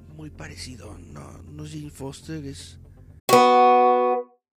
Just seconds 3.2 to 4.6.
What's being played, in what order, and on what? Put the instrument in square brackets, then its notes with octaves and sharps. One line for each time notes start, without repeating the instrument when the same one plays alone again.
[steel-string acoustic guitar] B3 F#4